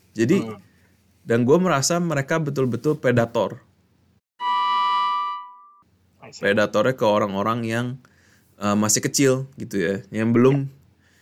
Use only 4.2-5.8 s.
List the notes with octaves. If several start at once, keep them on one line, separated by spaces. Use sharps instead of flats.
B5 D6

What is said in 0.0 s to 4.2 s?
jadi dan gue merasa mereka betul-betul predator